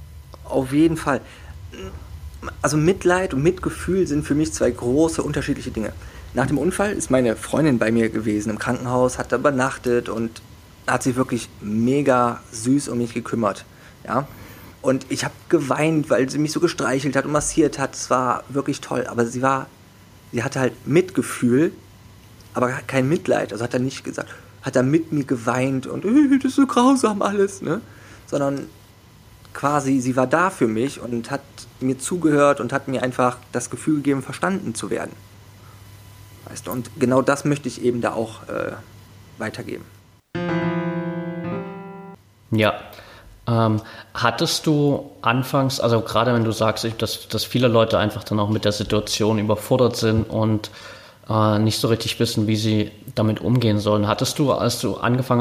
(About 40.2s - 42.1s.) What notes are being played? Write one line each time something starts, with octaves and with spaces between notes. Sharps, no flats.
F3
E3
F3
F3
G3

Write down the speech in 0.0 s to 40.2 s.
Auf jeden Fall. Also Mitleid und Mitgefühl sind für mich zwei große unterschiedliche Dinge. Nach dem Unfall ist meine Freundin bei mir gewesen im Krankenhaus, hat da übernachtet und hat sich wirklich mega süß um mich gekümmert. Ja? Und ich habe geweint, weil sie mich so gestreichelt hat und massiert hat. Es war wirklich toll. Aber sie war, sie hatte halt Mitgefühl, aber kein Mitleid. Also hat er nicht gesagt, hat er mit mir geweint und das ist so grausam alles, ne? Sondern quasi, sie war da für mich und hat mir zugehört und hat mir einfach das Gefühl gegeben, verstanden zu werden. Weißt du, und genau das möchte ich eben da auch äh, weitergeben.